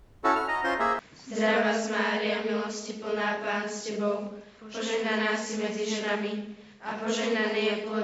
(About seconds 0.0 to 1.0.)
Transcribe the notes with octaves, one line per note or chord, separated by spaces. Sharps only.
C#4 E4 F#4 A4
F6
D#5 A#5
C#4 F4 C5 C6
A#3 G#4 E5